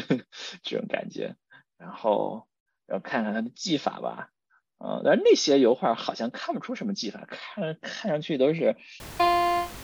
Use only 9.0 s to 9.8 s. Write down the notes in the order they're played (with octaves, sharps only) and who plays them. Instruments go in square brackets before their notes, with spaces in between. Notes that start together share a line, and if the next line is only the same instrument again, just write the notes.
[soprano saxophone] F4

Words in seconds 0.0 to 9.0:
这种感觉。然后，然后看看它的技法吧，啊，但是那些油画好像看不出什么技法，看看上去都是